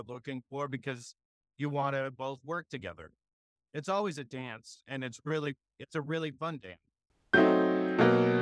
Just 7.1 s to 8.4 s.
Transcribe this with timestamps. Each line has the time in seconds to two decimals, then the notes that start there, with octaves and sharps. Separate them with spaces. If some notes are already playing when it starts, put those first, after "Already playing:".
7.33 F#3 A3 C4 D#4 G6
7.98 B2 F#3 A#3